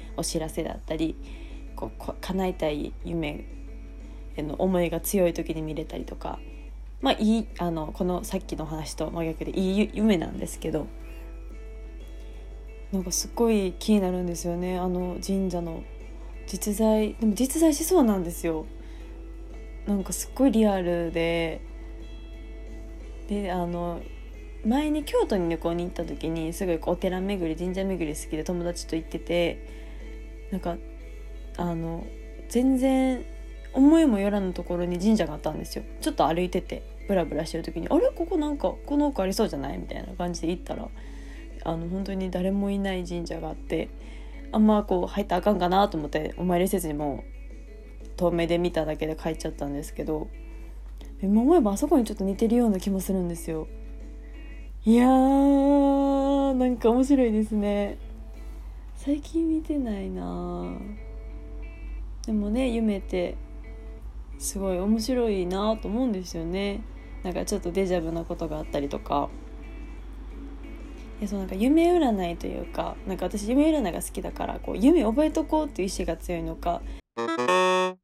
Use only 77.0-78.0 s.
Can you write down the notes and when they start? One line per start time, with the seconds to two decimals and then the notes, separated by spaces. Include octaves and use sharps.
77.17 A#2
77.27 E4
77.38 B2
77.48 F#3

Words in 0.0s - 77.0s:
お知らせだったりこう叶えたい夢への思いが強い時に見れたりとか。まあいいあのこのさっきの話と真逆でいい夢なんですけど。なんかすっごい気になるんですよね。あの神社の実在でも実在しそうなんですよ。なんかすっごいリアルでであの前に京都に旅行に行った時にすごいお寺巡り神社巡り好きで友達と行っててなんかあの全然思いもよらぬところに神社があったんですよちょっと歩いててブラブラしてる時に「あれ？ここなんかこの奥ありそうじゃない?」みたいな感じで行ったらあの本当に誰もいない神社があってあんまこう入ったらあかんかなと思ってお参りせずにもう遠目で見ただけで帰っちゃったんですけど今思えばあそこにちょっと似てるような気もするんですよ。いやーなんか面白いですね。最近見てないなでもね夢ってすごい面白いなと思うんですよね。なんかちょっとデジャブなことがあったりとか。いやそうなんか夢占いというかなんか私夢占いが好きだからこう夢覚えとこうっていう意志が強いのか